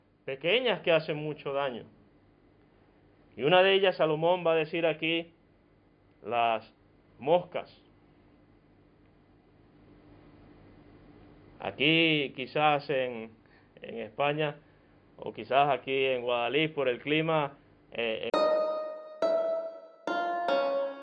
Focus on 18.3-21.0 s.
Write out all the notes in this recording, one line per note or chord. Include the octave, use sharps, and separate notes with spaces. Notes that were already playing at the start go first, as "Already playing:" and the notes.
D#5
E5
F4
C#4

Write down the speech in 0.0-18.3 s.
pequeñas que hacen mucho daño. Y una de ellas Salomón va a decir aquí las moscas. Aquí quizás en, en España o quizás aquí en Guadalís por el clima eh,